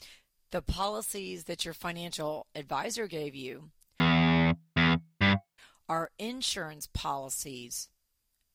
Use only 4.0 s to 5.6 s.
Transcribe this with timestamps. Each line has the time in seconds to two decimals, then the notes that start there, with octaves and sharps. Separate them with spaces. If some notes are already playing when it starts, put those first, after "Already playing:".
Already playing: E2
4.77 E2
5.21 G2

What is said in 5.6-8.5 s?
are insurance policies